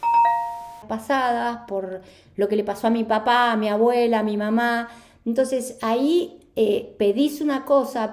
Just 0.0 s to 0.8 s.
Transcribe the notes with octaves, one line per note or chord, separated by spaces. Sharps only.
A#5
A#5
F5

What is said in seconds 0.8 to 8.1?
pasadas, por lo que le pasó a mi papá, a mi abuela, a mi mamá. Entonces ahí eh, pedís una cosa,